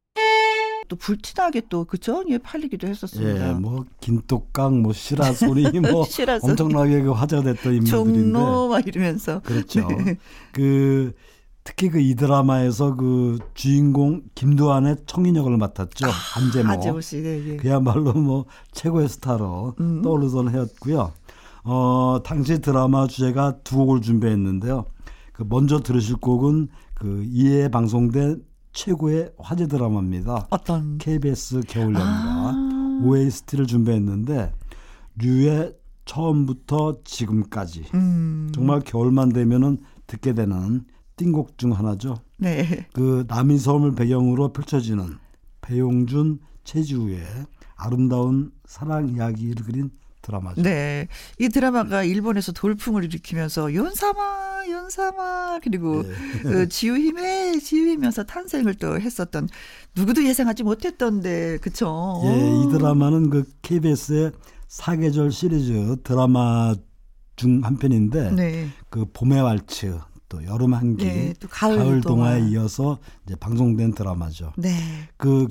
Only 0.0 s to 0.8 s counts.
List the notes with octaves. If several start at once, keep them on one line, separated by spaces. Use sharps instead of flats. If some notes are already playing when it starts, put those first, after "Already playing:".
A4